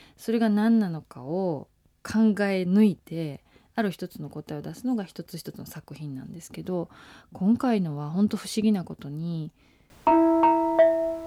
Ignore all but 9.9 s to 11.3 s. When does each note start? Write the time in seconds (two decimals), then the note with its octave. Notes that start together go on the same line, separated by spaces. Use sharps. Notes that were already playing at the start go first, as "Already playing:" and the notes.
10.07 E4 A#5
10.43 A#5
10.79 E5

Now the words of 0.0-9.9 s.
それが何なのかを考え抜いてある一つの答えを出すのが一つ一つの作品なんですけど今回のは本当不思議なことに